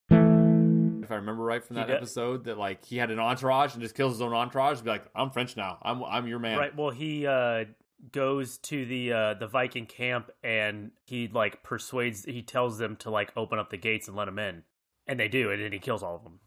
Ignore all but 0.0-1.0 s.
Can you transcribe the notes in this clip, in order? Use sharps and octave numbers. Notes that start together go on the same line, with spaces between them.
E3 A3